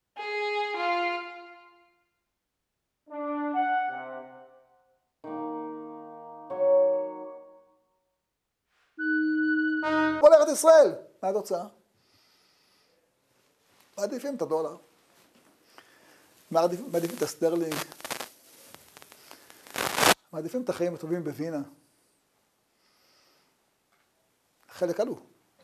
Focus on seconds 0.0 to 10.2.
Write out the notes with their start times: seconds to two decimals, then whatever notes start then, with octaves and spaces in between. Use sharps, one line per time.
0.18 G#4
0.77 F4
3.09 D4
3.54 F#5
3.90 C3
5.24 D#3 A#3
6.50 F#3 C#5
8.99 D#4 F#6
9.83 F#1 D#4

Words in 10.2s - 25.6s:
בוא לארץ ישראל. מה התוצאה? מעדיפים את הדולר. מעדיפים, מעדיפים את הסטרלינג. מעדיפים את החיים הטובים בווינה. חלק עלו.